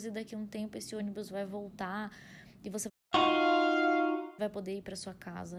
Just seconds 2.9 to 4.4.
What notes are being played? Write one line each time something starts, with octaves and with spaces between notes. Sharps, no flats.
D#4 F4 F#4 F5